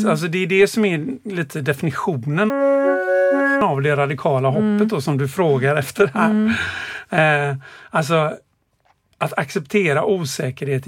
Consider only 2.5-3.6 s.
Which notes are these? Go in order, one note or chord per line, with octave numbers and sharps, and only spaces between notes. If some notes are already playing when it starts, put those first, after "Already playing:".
Already playing: C#4
C#5
F#4
C#5
C#4
G#6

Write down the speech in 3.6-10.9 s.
av det radikala hoppet då, som du frågar efter här. Eh, alltså att acceptera osäkerhet